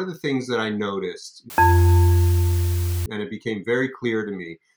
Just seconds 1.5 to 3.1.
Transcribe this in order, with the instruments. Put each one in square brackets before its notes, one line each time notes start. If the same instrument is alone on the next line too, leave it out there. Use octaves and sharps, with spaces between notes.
[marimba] F2